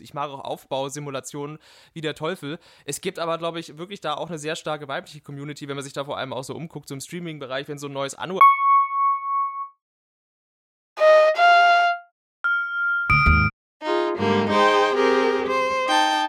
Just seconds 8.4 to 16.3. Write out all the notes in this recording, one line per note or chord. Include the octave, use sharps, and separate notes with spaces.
C#6
D#5
F5
F6
D2 D#6 D7
D#2 G#2
D#4 F4 G#4
G#2 D3 G3 A#3
D#4 G#4 C5 G5
C4 G4 G#4 A#4
C5
D#4 G5 A5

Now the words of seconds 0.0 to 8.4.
Ich mag auch Aufbausimulationen wie der Teufel. Es gibt aber, glaube ich, wirklich da auch eine sehr starke weibliche Community, wenn man sich da vor allem auch so umguckt, so im Streaming-Bereich, wenn so ein neues Anno